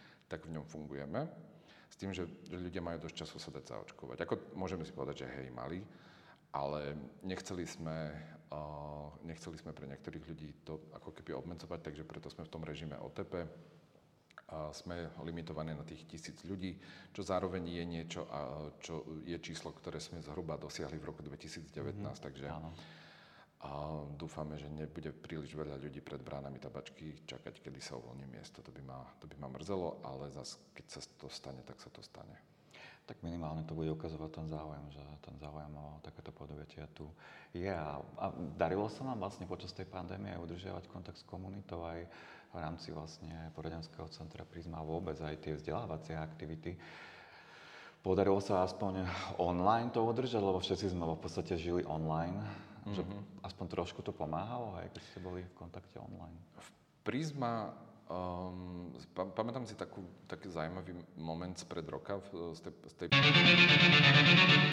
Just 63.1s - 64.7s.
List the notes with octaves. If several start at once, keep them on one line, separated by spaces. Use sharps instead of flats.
C#3
D3
F3
F3
F3
D3
F3
D3
C#3
D3
F3
F#3
D3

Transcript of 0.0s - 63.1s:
tak v ňom fungujeme. S tým, že, že ľudia majú dosť času sa dať zaočkovať. Ako môžeme si povedať, že hej, mali, ale nechceli sme, uh, nechceli sme pre niektorých ľudí to ako keby obmedzovať, takže preto sme v tom režime OTP. A sme limitovaní na tých tisíc ľudí, čo zároveň je niečo, a čo je číslo, ktoré sme zhruba dosiahli v roku 2019, mm-hmm. takže Áno. A dúfame, že nebude príliš veľa ľudí pred bránami tabačky čakať, kedy sa uvoľní miesto. To by ma, to by ma mrzelo, ale zase, keď sa to stane, tak sa to stane tak minimálne to bude ukazovať ten záujem, že ten záujem o takéto podujatia tu je. A, a darilo sa nám vlastne počas tej pandémie aj udržiavať kontakt s komunitou aj v rámci vlastne poradenského centra Prisma vôbec aj tie vzdelávacie aktivity. Podarilo sa aspoň online to udržať, lebo všetci sme v podstate žili online, mm-hmm. že mhm. aspoň trošku to pomáhalo, aj keď ste boli v kontakte online. V Prisma Um, pamätám si takú, taký zaujímavý moment spred roka v, z, tej, z tej